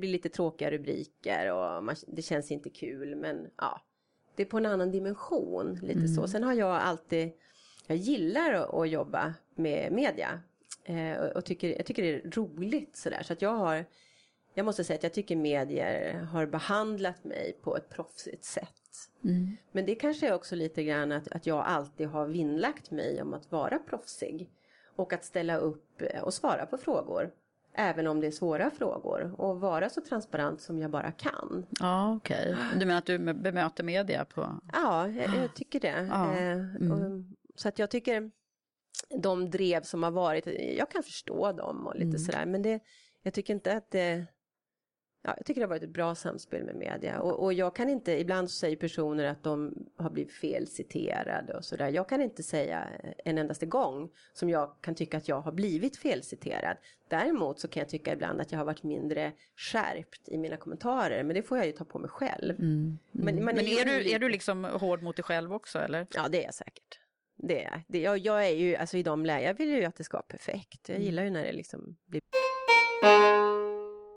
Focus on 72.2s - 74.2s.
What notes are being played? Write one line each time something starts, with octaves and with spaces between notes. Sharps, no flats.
C5
A#4
G#3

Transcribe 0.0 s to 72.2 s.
blir lite tråkiga rubriker och man, det känns inte kul. Men ja, det är på en annan dimension. Lite mm. så. Sen har jag alltid, jag gillar att, att jobba med media. Eh, och, och, tycker, jag tycker det är roligt sådär. Så att jag har, jag måste säga att jag tycker medier har behandlat mig på ett proffsigt sätt. Mm. Men det kanske är också lite grann att, att jag alltid har vinnlagt mig om att vara proffsig. Och att ställa upp och svara på frågor. Även om det är svåra frågor. Och vara så transparent som jag bara kan. Ja, okej. Okay. Du menar att du bemöter media på... Ja, jag, jag tycker det. Ja. Eh, mm. och, så att jag tycker de drev som har varit, jag kan förstå dem och lite mm. sådär. Men det, jag tycker inte att det Ja, jag tycker det har varit ett bra samspel med media och, och jag kan inte, ibland så säger personer att de har blivit felciterade och sådär. Jag kan inte säga en endaste gång som jag kan tycka att jag har blivit felciterad. Däremot så kan jag tycka ibland att jag har varit mindre skärpt i mina kommentarer, men det får jag ju ta på mig själv. Mm. Mm. Men, men, men är, du, är du liksom hård mot dig själv också eller? Ja, det är jag säkert. Det är det. Jag, jag är ju, alltså i de lägen, jag vill ju att det ska vara perfekt. Jag mm. gillar ju när det liksom blir